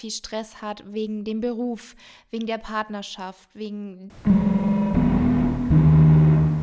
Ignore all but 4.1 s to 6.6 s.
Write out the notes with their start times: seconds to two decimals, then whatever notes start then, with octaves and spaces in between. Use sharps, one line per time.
4.27 F#3 G#3
4.94 D#1 B3
5.70 D#2 D#3 D4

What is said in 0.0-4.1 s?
viel Stress hat wegen dem Beruf, wegen der Partnerschaft, wegen